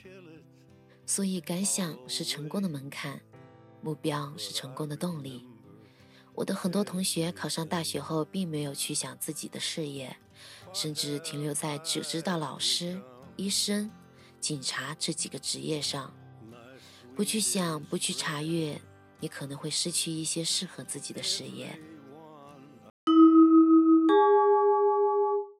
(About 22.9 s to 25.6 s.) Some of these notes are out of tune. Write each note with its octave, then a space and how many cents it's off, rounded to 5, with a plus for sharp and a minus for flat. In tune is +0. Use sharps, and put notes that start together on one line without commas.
E4 -30 D#6 +25
G#4 -40 G#5 +35 C#6 +45